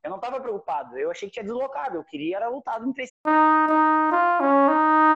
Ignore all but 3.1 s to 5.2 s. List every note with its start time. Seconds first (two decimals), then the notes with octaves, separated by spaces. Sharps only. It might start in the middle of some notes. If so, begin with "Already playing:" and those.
3.26 D#4
3.68 D#4
4.12 F4
4.40 C#4
4.68 D#4